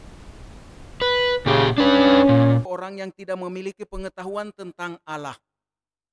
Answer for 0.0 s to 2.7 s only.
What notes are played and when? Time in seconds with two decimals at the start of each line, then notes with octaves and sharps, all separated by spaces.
1.02 B4
1.46 A#2 C#3 G4
1.78 C#4 D4 B4
2.29 A#2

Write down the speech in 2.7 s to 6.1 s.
orang yang tidak memiliki pengetahuan tentang Allah.